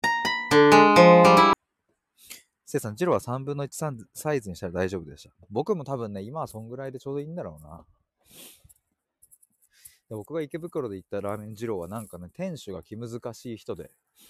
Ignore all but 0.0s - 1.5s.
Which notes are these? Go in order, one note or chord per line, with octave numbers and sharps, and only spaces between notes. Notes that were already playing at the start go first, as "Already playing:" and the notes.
A#5
B5
D3
G#3
F3
G3
E4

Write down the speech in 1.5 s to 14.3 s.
せいさん、ジローは3分の1サイズにしたら大丈夫でした。僕も多分ね、今はそんぐらいでちょうどいいんだろうな。で僕が池袋で行ったラーメン二郎はなんかね、店主が気難しい人で、